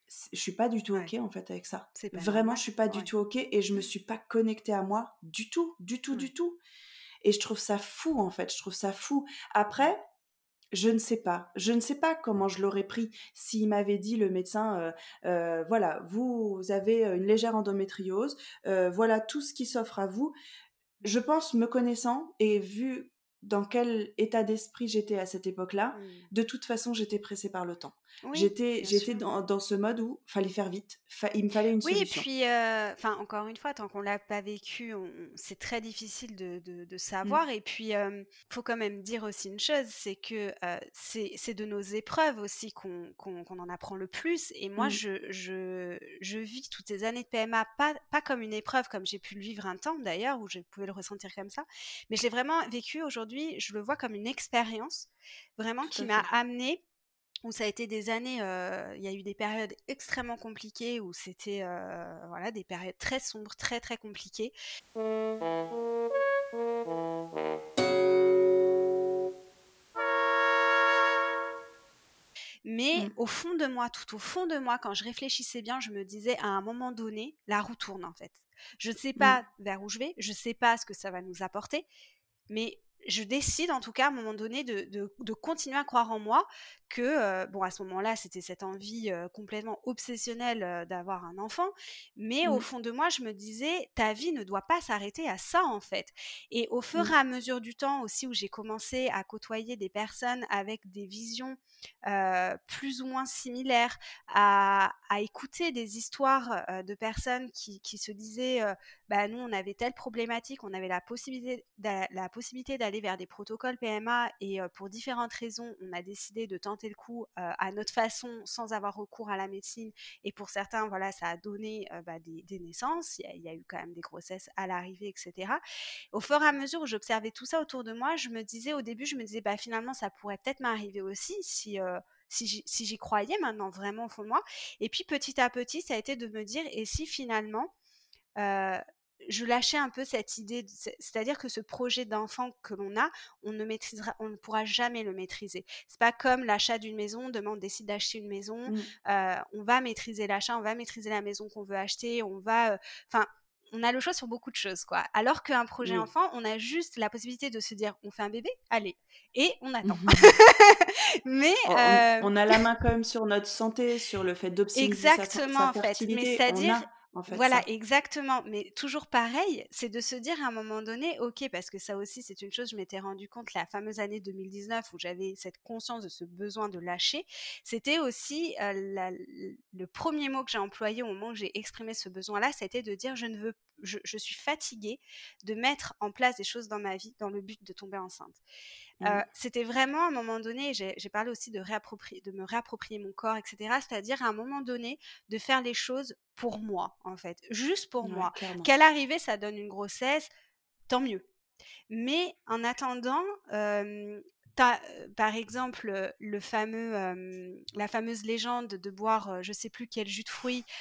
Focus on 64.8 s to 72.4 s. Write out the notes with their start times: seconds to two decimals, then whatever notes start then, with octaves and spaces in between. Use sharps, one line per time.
64.96 A3
65.41 E3
65.71 A#3
66.10 C#5
66.53 A#3
66.86 E3
67.33 D#2
67.77 C#3 F#3 F#4
69.97 E4 A#4 C#5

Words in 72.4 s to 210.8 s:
Mais mmh. au fond de moi, tout au fond de moi, quand je réfléchissais bien, je me disais à un moment donné, la roue tourne en fait. Je ne sais mmh. pas vers où je vais, je ne sais pas ce que ça va nous apporter, mais je décide en tout cas à un moment donné de, de, continuer à croire en moi que, euh, bon, à ce moment-là, c'était cette envie euh, complètement obsessionnelle euh, d'avoir un enfant, mais au mmh. fond de moi, je me disais, ta vie ne doit pas s'arrêter à ça en fait. Et au fur mmh. et à mesure du temps aussi où j'ai commencé à côtoyer des personnes avec des visions plus ou moins similaires, à, à écouter des histoires de personnes qui, qui se disaient, bah nous, on avait telle problématique, on avait la possibilité, d'aller vers des protocoles PMA et pour différentes raisons, on a décidé de tenter le coup à notre façon sans avoir recours à la médecine. Et pour certains, voilà, ça a donné bah, des, naissances. Il y, a, eu quand même des grossesses à l'arrivée, etc. Au fur et à mesure où j'observais tout ça autour de moi, je me disais au début, je me disais, bah finalement, ça pourrait peut-être m'arriver aussi si si j'y croyais maintenant vraiment au fond de moi. Et puis petit à petit, ça a été de me dire, et si finalement, je lâchais un peu cette idée, c'est-à-dire que ce projet d'enfant que l'on a, on ne maîtrisera, on ne pourra jamais le maîtriser. C'est pas comme l'achat d'une maison. Demain, on décide d'acheter une maison, mmh. euh, on va maîtriser l'achat, on va maîtriser la maison qu'on veut acheter, on va, euh, enfin. on a le choix sur beaucoup de choses, quoi. Alors qu'un projet enfant, on a juste la possibilité de se dire, on fait un bébé, allez, et on attend. mais euh on, a la main quand même sur notre santé, sur le fait d'optimiser Exactement, sa, en fait. Mais c'est-à-dire, voilà, exactement. Mais toujours pareil, c'est de se dire à un moment donné, ok, parce que ça aussi, c'est une chose, je m'étais rendu compte la fameuse année 2019 où j'avais cette conscience de ce besoin de lâcher. C'était aussi le premier mot que j'ai employé au moment où j'ai exprimé ce besoin-là, c'était de dire je ne veux, je, suis fatiguée de mettre en place des choses dans ma vie dans le but de tomber enceinte. Mmh. c'était vraiment à un moment donné, j'ai parlé aussi de, me réapproprier mon corps, etc. C'est-à-dire à un moment donné de faire les choses pour moi, en fait, juste pour moi. Qu'à l'arrivée, ça donne une grossesse, tant mieux. Mais en attendant, par exemple, le fameux, la fameuse légende de boire, je sais plus quel jus de fruits,